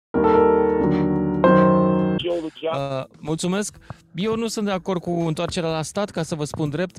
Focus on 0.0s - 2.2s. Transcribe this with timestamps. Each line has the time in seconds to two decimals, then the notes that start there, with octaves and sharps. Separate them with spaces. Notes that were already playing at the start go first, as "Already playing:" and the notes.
0.14 D#2 D#3 G3 A#4
0.24 A4
0.34 A#4
0.79 D#2 D3 F#3
1.44 F#2 D#3 F#3 C5